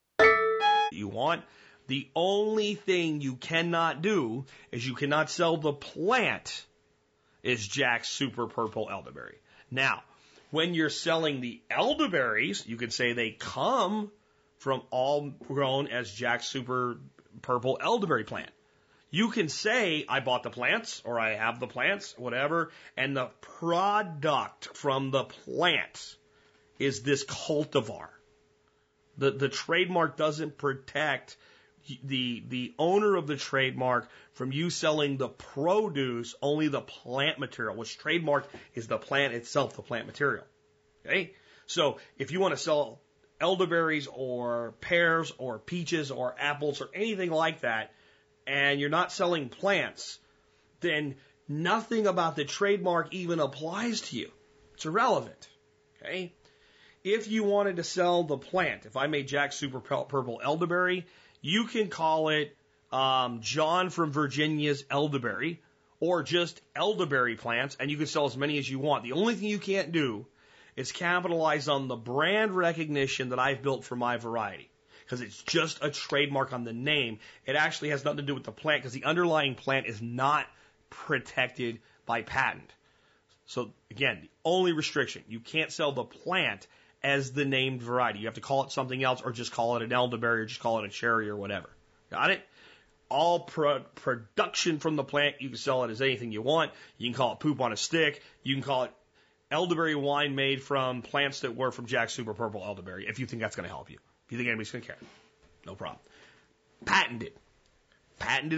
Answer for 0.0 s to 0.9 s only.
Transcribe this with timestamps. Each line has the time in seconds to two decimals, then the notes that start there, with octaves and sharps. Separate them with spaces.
0.19 A4 E5 D6 A6 B6 C#7
0.61 G#5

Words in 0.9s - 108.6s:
you want. The only thing you cannot do is you cannot sell the plant is Jack's Super Purple Elderberry. Now, when you're selling the elderberries, you could say they come from all grown as Jack's Super Purple Elderberry plant. You can say, I bought the plants or I have the plants, whatever, and the product from the plant is this cultivar. The, the trademark doesn't protect the, the owner of the trademark from you selling the produce, only the plant material, which trademark is the plant itself, the plant material. Okay? So if you want to sell elderberries or pears or peaches or apples or anything like that, and you're not selling plants, then nothing about the trademark even applies to you. It's irrelevant. Okay? If you wanted to sell the plant, if I made Jack Super Purple Elderberry, you can call it um, John from Virginia's Elderberry or just elderberry plants, and you can sell as many as you want. The only thing you can't do is capitalize on the brand recognition that I've built for my variety. Because it's just a trademark on the name. It actually has nothing to do with the plant because the underlying plant is not protected by patent. So again, the only restriction, you can't sell the plant as the named variety. You have to call it something else or just call it an elderberry or just call it a cherry or whatever. Got it? All pro- production from the plant, you can sell it as anything you want. You can call it poop on a stick. You can call it elderberry wine made from plants that were from Jack Super Purple elderberry, if you think that's going to help you. If you think anybody's going to care. No problem. Patented. Patented